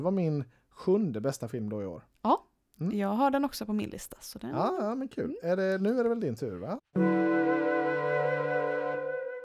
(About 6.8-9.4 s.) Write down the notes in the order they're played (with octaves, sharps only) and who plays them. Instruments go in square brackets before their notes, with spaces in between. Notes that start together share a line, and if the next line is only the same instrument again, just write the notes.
[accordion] D3 [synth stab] F#3 [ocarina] E4 [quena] B4
[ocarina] C5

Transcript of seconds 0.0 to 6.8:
Det var min sjunde bästa film då i år. mm. Jag har den också på min lista. Så den... Ja, ja men kul. Är det, nu är det väl din tur va?